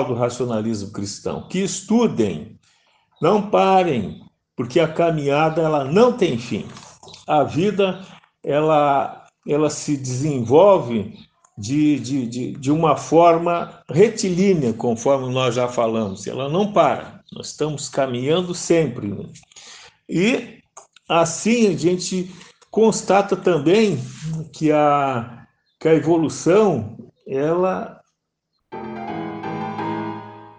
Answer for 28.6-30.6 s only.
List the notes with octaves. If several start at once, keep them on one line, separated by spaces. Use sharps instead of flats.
F2 C3 F3 A3 G5 A5
G5 A5
F5 G5
A2 E3 G#3 F#5 G#5
A2 E3 G#3 G5 A5
G5 A5
A2 E3 G#3 G#5 A#5